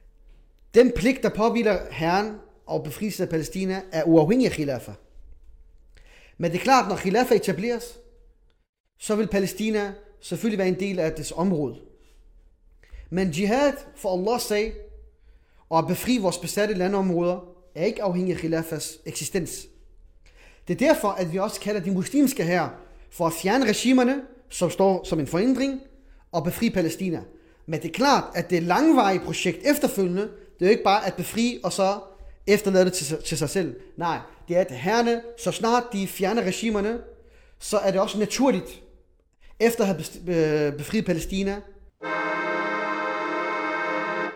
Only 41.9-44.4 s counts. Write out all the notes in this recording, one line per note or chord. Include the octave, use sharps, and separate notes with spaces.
E3 F3 G#3 D#4 A4 C5